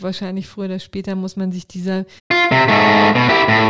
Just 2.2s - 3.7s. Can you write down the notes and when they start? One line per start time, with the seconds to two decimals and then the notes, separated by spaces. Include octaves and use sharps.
2.31 F4
2.52 C3
2.68 G#2 A3
3.15 B2
3.29 E4 G4
3.48 A2